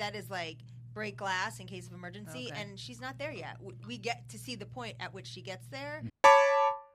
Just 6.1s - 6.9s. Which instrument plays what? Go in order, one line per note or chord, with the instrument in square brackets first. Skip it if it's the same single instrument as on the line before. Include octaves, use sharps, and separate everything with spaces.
[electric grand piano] C#5 A5 B5 D6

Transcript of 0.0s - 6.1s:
That is like break glass in case of emergency, Okay. and she's not there yet. We get to see the point at which she gets there.